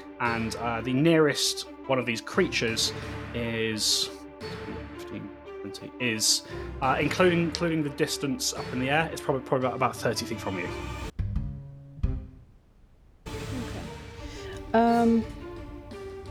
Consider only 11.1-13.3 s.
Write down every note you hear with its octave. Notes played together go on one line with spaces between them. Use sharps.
G2
C#3
C3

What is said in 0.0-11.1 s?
and uh, the nearest one of these creatures is 15, 20, is uh, including including the distance up in the air. It's probably probably about, about 30 feet from you.